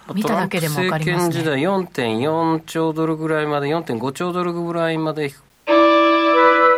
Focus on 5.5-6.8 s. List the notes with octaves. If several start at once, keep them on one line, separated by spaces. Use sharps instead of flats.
E4 D5
B4 E6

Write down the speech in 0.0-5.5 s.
見ただけでも分かりますね。政権時代4.4兆ドルぐらいまで、4.5兆ドルぐらいまで